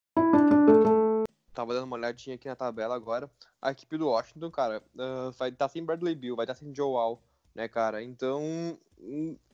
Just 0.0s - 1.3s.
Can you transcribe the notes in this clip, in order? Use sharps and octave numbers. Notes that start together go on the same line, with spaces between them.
E4
D4
D4
A3
A3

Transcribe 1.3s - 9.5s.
tava dando uma olhadinha aqui na tabela agora. A equipe do Washington, cara, uh, vai estar tá sem Bradley Bill, vai estar tá sem Joe Wall, né, cara? Então, hum,